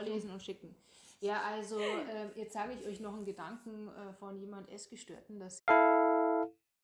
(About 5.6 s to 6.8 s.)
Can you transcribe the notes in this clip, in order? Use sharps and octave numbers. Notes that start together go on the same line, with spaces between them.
E4 A4 F5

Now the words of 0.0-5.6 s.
Vorlesen und schicken. Ja, also ähm, jetzt sage ich euch noch einen Gedanken äh, von jemand Essgestörten, dass